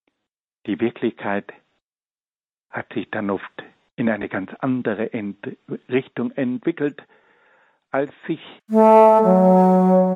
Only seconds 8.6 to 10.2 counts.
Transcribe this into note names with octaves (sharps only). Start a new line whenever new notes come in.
A3
F#3